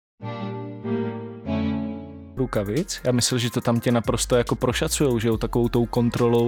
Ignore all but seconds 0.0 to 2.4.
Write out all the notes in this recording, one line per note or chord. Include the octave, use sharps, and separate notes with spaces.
A#2 G3 D4
A2 G3 A#3
F2 D3 A3 C#4 E4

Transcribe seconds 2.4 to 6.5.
rukavic? Já myslím, že to tam tě naprosto jako prošacujou, že jo, takovou tou kontrolou.